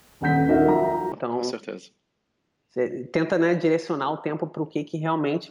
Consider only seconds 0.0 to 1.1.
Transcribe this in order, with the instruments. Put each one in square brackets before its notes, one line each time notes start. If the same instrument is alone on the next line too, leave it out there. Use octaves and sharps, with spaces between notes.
[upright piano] D#1 G2 F#5 G6 B6
D#4 F#4 A#4 E5
F3 F#4 A#5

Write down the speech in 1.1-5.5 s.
então, com certeza. Você tenta né, direcionar o tempo para o que, que realmente